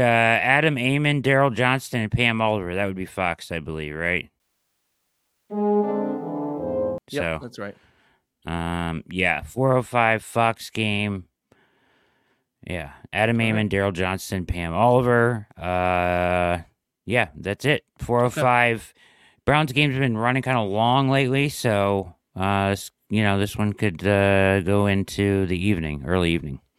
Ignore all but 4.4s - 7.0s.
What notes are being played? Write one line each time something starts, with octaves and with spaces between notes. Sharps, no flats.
G#3
D3 C4 D4
D3 E3
E2 G#2 C5